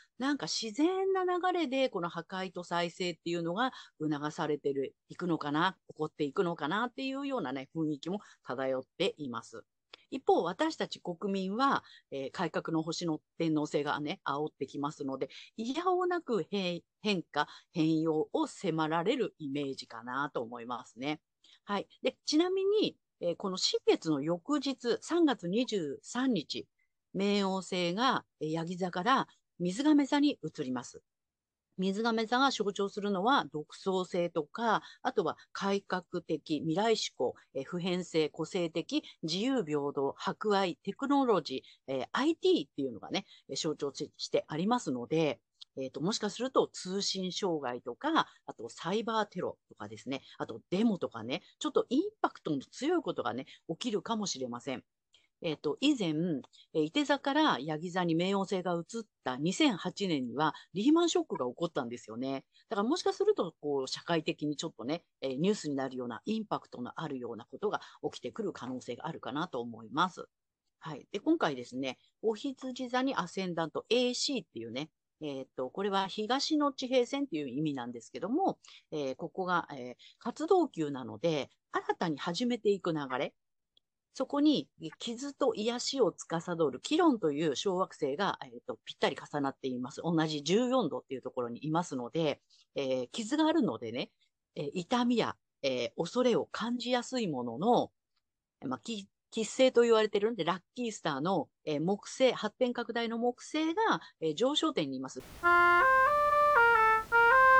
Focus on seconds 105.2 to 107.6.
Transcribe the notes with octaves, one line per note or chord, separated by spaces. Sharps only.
F4
C5
D5
D5
A#4
A4
A#4
C5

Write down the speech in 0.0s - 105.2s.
なんか自然な流れで、この破壊と再生っていうのが促されてる、いくのかな、起こっていくのかなっていうようなね、雰囲気も漂っています。一方、私たち国民は、えー、改革の星の天皇制がね、煽ってきますので、いやおなく変化、変容を迫られるイメージかなと思いますね。はい。で、ちなみに、えー、この新月の翌日、3月23日、冥王星が、えー、ヤギ座から水亀座に移ります。水亀座が象徴するのは独創性とか、あとは改革的、未来志向、え普遍性、個性的、自由平等、博愛、テクノロジー、え、IT っていうのがね、象徴してありますので、えっ、ー、と、もしかすると通信障害とか、あとサイバーテロとかですね、あとデモとかね、ちょっとインパクトの強いことがね、起きるかもしれません。えっ、ー、と、以前、え伊手座からヤギ座に冥王星が移った2008年にはリーマンショックが起こったんですよね。だからもしかすると、こう、社会的にちょっとね、えニュースになるようなインパクトのあるようなことが起きてくる可能性があるかなと思います。はい。で、今回ですね、お羊座にアセンダント AC っていうね、えっ、ー、と、これは東の地平線っていう意味なんですけども、えー、ここが、えー、活動級なので、新たに始めていく流れ、そこに傷と癒しを司るキロンという小惑星が、えーと、ぴったり重なっています。同じ14度っていうところにいますので、えー、傷があるのでね、えー、痛みや、え、恐れを感じやすいものの、まあ、喫星と言われてるんで、ラッキースターの、え、木星、発展拡大の木星が、え、上昇点にいます。